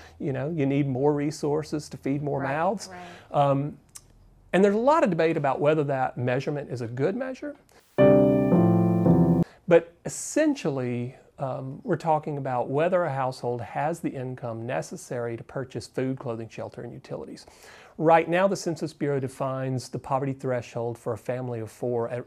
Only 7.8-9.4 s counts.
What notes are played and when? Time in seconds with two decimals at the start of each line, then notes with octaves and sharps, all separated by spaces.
7.98 D2 C3 G3 D5
8.52 A2 F3
9.05 E2 C3 F3